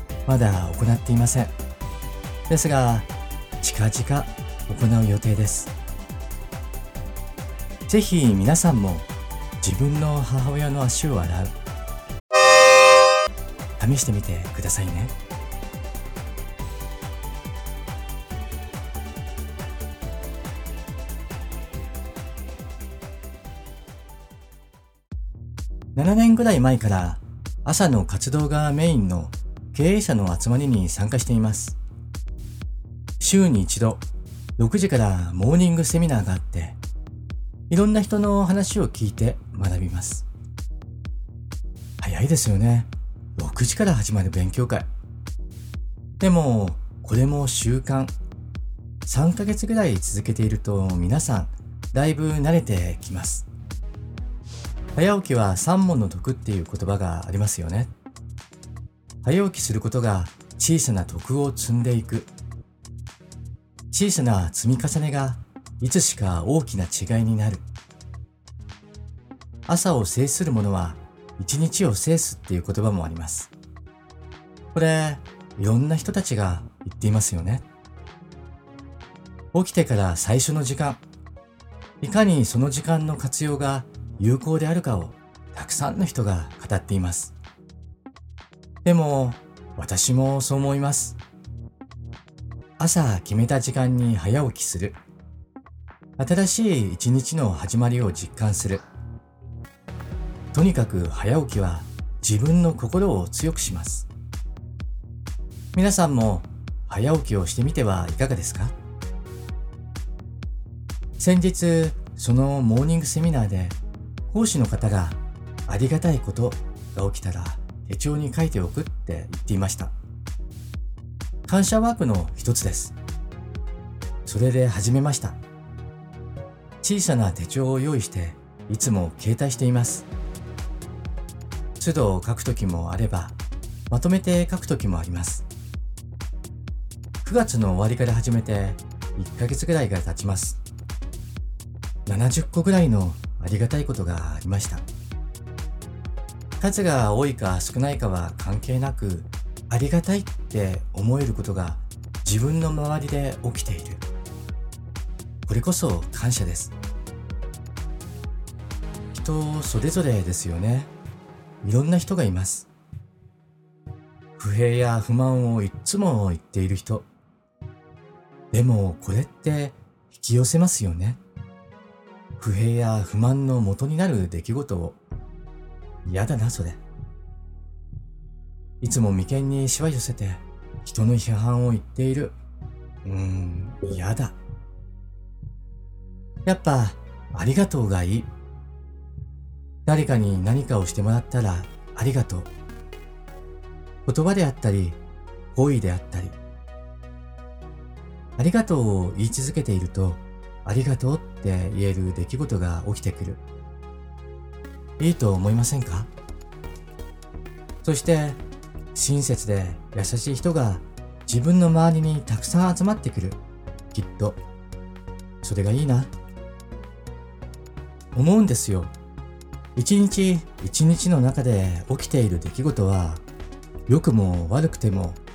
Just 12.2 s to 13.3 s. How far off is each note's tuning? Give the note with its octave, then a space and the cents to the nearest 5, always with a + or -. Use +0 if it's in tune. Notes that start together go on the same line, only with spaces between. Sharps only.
G4 +0 C5 +0 D#5 -20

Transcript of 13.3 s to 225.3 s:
試してみてくださいね。7年ぐらい前から 朝の活動がメインの経営者の集まりに参加しています。週に一度 6時からモーニングセミナーがあって、いろんな人の話を聞いて学びます。早いですよね。6時から始まる勉強会。でも、これも習慣。3ヶ月ぐらい続けていると皆さん、だいぶ慣れてきます。早起きは三問の得っていう言葉がありますよね。早起きすることが小さな徳を積んでいく。小さな積み重ねがいつしか大きな違いになる。朝を制する者は一日を制すっていう言葉もあります。これ、いろんな人たちが言っていますよね。起きてから最初の時間、いかにその時間の活用が有効であるかをたくさんの人が語っています。でも、私もそう思います。朝決めた時間に早起きする。新しい一日の始まりを実感する。とにかく早起きは自分の心を強くします。皆さんも早起きをしてみてはいかがですか？先日、そのモーニングセミナーで講師の方がありがたいことが起きたら手帳に書いておくって言っていました。感謝ワークの一つです。それで始めました。小さな手帳を用意していつも携帯しています。都度書くときもあれば、まとめて書くときもあります。9月の終わりから始めて 1ヶ月ぐらいが経ちます。70個ぐらいのありがたいことがありました。数が多いか少ないかは関係なく、ありがたいって思えることが自分の周りで起きている。これこそ感謝です。人それぞれですよね。いろんな人がいます。不平や不満をいつも言っている人。でもこれって引き寄せますよね。不平や不満の元になる出来事を嫌だな、それ。いつも眉間にしわ寄せて人の批判を言っている。うーん、嫌だ。やっぱ、ありがとうがいい。誰かに何かをしてもらったら、ありがとう。言葉であったり、行為であったり。ありがとうを言い続けていると、ありがとうって言える出来事が起きてくる。いいと思いませんか？そして親切で優しい人が自分の周りにたくさん集まってくる。きっと。それがいいな。思うんですよ。一日一日の中で起きている出来事は、良くも悪くても